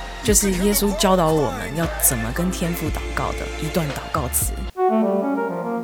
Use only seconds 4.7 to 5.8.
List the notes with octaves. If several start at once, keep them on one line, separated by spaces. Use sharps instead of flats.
F#4
A3
G3
C#4
A#4
F3
A#3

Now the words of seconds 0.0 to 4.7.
就是耶稣教导我们要怎么跟天父祷告的一段祷告词。